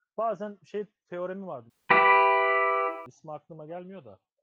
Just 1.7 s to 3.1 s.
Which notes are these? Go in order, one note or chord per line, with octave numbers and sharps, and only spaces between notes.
E4 G4 B4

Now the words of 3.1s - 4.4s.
ismi aklıma gelmiyor da.